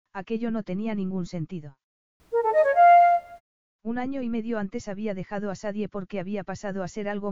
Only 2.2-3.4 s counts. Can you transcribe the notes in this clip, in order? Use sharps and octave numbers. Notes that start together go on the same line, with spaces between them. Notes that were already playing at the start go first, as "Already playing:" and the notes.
A#4
A4
D#5
C#5
F5